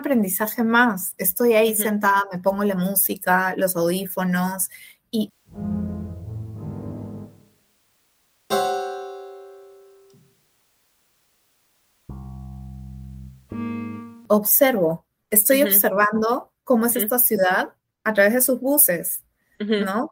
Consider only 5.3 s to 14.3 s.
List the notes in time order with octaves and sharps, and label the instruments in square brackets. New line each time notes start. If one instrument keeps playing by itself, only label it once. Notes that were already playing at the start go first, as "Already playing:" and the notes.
[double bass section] G#1 F2 E3 F3 G#3
G#1 A2
G#1 E2 G2 D3 D#3 G#3
[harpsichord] G4 C5 C#5 E5 F#5
[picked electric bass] C2
[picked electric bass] G#2 [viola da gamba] A#3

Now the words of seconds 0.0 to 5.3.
aprendizaje más. Estoy ahí sentada, me pongo la música, los audífonos y